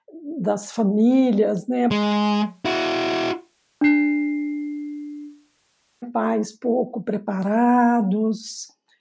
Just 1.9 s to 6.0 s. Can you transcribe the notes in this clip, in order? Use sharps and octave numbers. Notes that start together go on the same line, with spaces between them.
G#3
E4 F#4
D4 C7